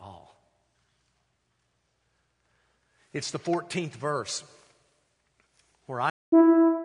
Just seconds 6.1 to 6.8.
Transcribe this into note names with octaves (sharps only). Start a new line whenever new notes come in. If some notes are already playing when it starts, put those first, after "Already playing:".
E4